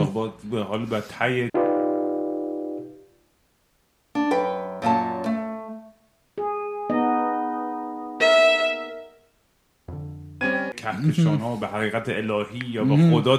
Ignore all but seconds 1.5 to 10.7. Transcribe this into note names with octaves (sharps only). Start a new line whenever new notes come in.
D#4 F4 G4 B4 D5
D4
F#2 B4 G5
F#2 A#2 C#4 A5
A3
G#4
B3 D#4 D#5
A#4 E5
F2 D3
G3 C4 C#4 G#6 D#7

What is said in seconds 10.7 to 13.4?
کهکشان ها به حقیقت الهی یا به خدا